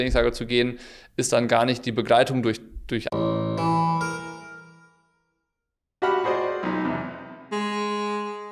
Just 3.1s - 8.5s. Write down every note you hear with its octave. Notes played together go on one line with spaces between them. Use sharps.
A1
E3
A#4
F#4 G4 E5 F#5 B5 F6
F#4 G#4 C5 D5 D#5
B1 D#4
E2 C3
G#3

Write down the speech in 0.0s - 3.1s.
Trainingslager zu gehen, ist dann gar nicht die Begleitung durch, durch